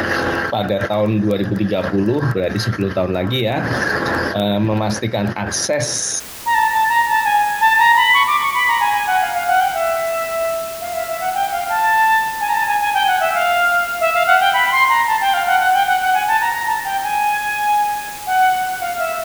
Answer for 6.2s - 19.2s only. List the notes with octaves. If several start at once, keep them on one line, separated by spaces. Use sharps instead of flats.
A#5
A5
A5
A#5
A5
G#5
A5
A#5
B5
C#6
D6
C#6
B5
A#5
G#5
G#5
F#5
F5
F5
F#5
G5
E5
F5
E5
E5
F#5
G5
F5
A5
G#5
A#5
A5
G#5
G#5
G5
F#5
E5
F5
E5
F5
F#5
G5
B5
C6
A#5
A5
G5
F5
F#5
F#5
G5
F#5
F#5
G#5
A5
A#5
A#5
A5
G5
G#5
F#5
F5
E5